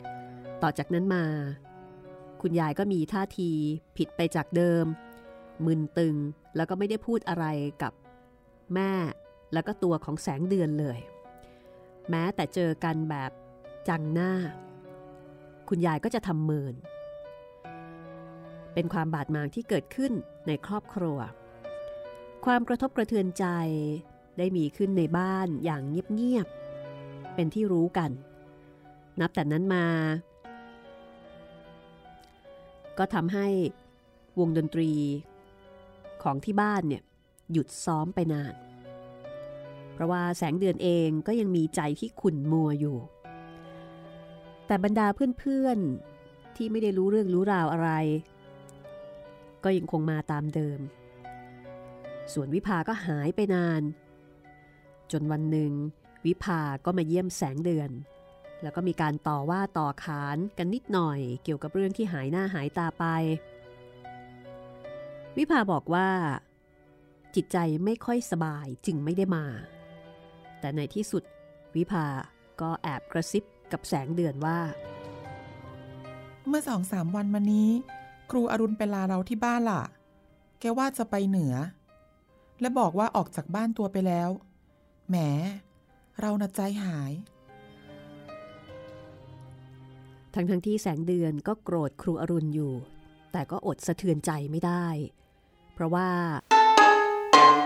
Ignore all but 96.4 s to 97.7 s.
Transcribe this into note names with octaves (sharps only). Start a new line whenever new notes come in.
A4
G#4
D3 C6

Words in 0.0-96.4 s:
ต่อจากนั้นมาคุณยายก็มีท่าทีผิดไปจากเดิมมึนตึงแล้วก็ไม่ได้พูดอะไรกับแม่แล้วก็ตัวของแสงเดือนเลยแม้แต่เจอกันแบบจังหน้าคุณยายก็จะทำเมินเป็นความบาดหมางที่เกิดขึ้นในครอบครัวความกระทบกระเทือนใจได้มีขึ้นในบ้านอย่างเงียบๆ เป็นที่รู้กันนับแต่นั้นมาก็ทำให้วงดนตรีของที่บ้านเนี่ยหยุดซ้อมไปนานเพราะว่าแสงเดือนเองก็ยังมีใจที่ขุ่นมัวอยู่แต่บรรดาเพื่อนๆ ที่ไม่ได้รู้เรื่องรู้ราวอะไรก็ยังคงมาตามเดิมส่วนวิภาก็หายไปนานจนวันหนึ่งวิภาก็มาเยี่ยมแสงเดือนแล้วก็มีการต่อว่าต่อขานกันนิดหน่อยเกี่ยวกับเรื่องที่หายหน้าหายตาไปวิภาบอกว่าจิตใจไม่ค่อยสบายจึงไม่ได้มาแต่ในที่สุดวิภาก็แอบกระซิบกับแสงเดือนว่าเมื่อสองสามวันมานี้ครูอรุณไปลาเราที่บ้านล่ะแกว่าจะไปเหนือและบอกว่าออกจากบ้านตัวไปแล้วแหมเราน่ะใจหายทั้งทั้งที่แสงเดือนก็โกรธครูอรุณอยู่แต่ก็อดสะเทือนใจไม่ได้เพราะว่า